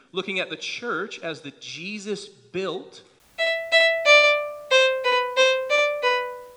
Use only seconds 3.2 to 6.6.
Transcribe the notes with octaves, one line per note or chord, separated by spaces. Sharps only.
E5
E5
D5
C5
B4
C5
D5
B4